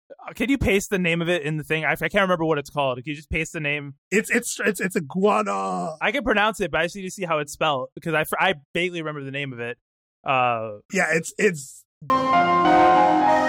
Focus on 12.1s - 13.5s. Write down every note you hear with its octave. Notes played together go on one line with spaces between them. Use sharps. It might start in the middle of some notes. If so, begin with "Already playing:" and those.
Already playing: C4 C6
F3 F5
D#4 F#5
C4 G#5
G#5
D#5 A#5